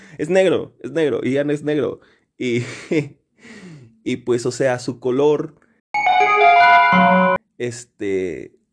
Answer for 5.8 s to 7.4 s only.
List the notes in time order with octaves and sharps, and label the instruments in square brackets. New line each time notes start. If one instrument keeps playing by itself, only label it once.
[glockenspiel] G#5 [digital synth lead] C#7
[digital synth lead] F#5
[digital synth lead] G#4 [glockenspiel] D7
[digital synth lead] F5
[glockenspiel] B5 F#6
[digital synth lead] F#3 [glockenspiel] C6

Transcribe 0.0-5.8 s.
Es negro, es negro. Ian es negro. Y Y pues, o sea, su color,